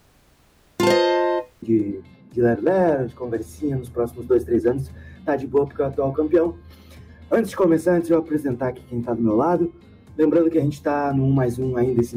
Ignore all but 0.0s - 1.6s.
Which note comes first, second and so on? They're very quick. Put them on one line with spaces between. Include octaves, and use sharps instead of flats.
F4 A5 C5 D#5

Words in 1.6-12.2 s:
de, de lero-lero, de conversinha nos próximos dois, três anos, tá de boa porque é o atual campeão. Antes de começar, antes de eu apresentar aqui quem está do meu lado, lembrando que a gente está no 1 mais 1 ainda esse